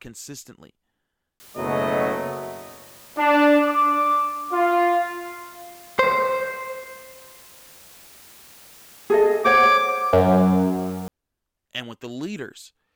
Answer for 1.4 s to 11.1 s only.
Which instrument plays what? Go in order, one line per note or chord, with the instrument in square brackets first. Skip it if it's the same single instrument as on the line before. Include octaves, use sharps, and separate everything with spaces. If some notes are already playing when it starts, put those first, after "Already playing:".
[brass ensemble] F#1 B2 F#3 A3 D#5
[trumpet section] D4
D6
F4
[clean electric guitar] C5
[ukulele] G#4 A4 D#5
[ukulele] C5 C#5 F#5 [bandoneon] D6
[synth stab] F#2